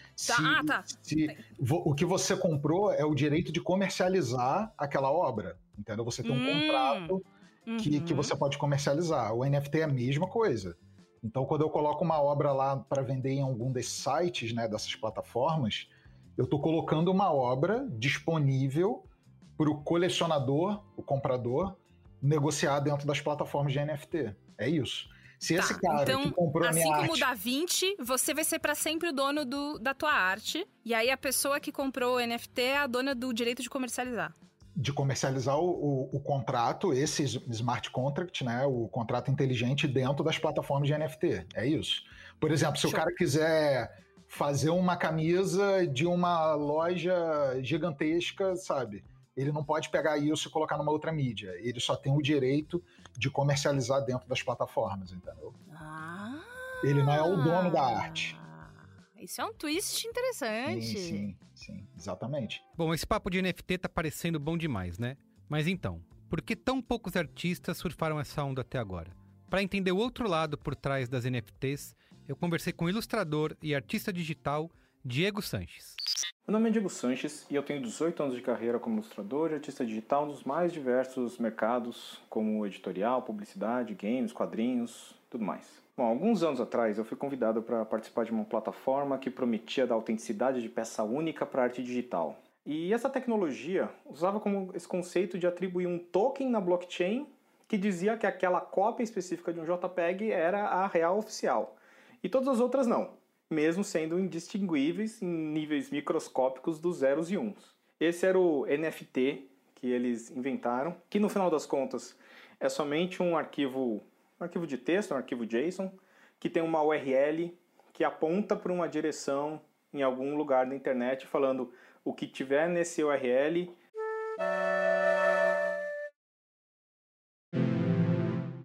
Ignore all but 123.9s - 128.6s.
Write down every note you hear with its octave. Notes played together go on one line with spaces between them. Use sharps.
A4
F#3 D5 E5
A2 C3 E3 F3